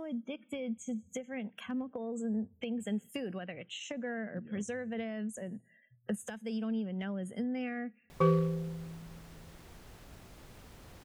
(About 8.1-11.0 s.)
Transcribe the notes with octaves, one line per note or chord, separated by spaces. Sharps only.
E3 G4 B4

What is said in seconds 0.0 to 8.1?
addicted to different chemicals and things in food whether it's sugar or preservatives and the stuff that you don't even know is in there.